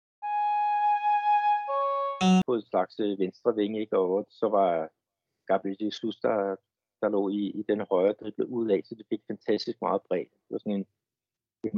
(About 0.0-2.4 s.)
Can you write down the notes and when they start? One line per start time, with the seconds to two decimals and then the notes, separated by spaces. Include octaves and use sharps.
0.23 G#5
1.69 C#5
2.21 F#3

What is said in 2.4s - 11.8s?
på et slags øh, venstre vinge, ikke? og så var Gabriel Jesus, der, der lå i, i den højre drible ud af, så det fik fantastisk meget bredt. Det var sådan en, en